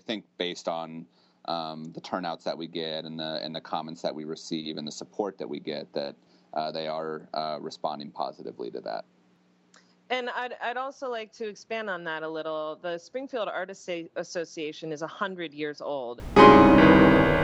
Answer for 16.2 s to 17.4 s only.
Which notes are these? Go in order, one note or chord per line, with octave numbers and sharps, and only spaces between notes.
C2 G#2 C#3 D#4 G#4 C#5 D5 C6
G1 D#3 B4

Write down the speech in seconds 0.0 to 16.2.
think based on um, the turnouts that we get and the and the comments that we receive and the support that we get that uh, they are uh, responding positively to that. And I'd, I'd also like to expand on that a little. The Springfield Artists Association is 100 years old.